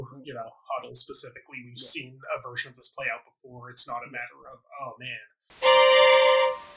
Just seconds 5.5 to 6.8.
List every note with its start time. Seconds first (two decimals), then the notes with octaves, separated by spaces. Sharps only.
5.62 C5 D5 A#5 C6